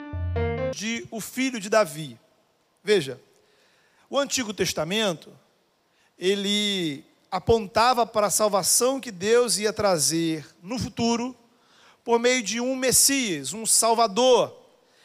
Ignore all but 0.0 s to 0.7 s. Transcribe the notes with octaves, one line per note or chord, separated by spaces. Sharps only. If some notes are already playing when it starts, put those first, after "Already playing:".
Already playing: D4
F2
D#3 A#3
C4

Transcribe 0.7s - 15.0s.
de o filho de Davi. Veja, o Antigo Testamento, ele apontava para a salvação que Deus ia trazer no futuro por meio de um Messias, um Salvador.